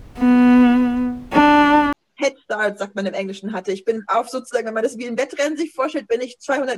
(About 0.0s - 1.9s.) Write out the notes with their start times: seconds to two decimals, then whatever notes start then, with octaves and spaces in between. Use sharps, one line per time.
0.19 B3
1.33 D4